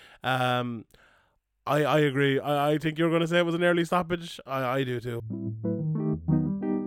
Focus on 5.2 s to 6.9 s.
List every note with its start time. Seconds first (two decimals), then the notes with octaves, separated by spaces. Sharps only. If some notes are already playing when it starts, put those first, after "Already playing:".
Already playing: A2
5.30 G3 C4 E4
5.47 A2
5.64 F#3 A3 E4 B4
5.79 D#3
5.95 A3 D#4 G4
6.13 E2
6.29 D#3 F#3 B3 D#4
6.46 G3
6.61 B3 D#4 G4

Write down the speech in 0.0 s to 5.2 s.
Um, I, I agree. I, I think you're going to say it was an early stoppage. I, I do too.